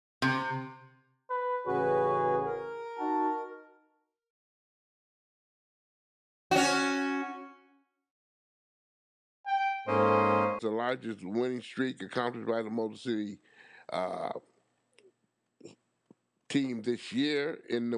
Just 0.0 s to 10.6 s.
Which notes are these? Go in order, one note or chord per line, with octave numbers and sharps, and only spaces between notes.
C3
B4
A1 C#3 F#4 G#4 B4 C#5
A#4
D#4 F#4 A5
C#4 F#4
G5
G#2 A#3 C#4 A4 C5 D#5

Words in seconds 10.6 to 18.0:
the largest winning streak accomplished by the Motor City uh, team this year in the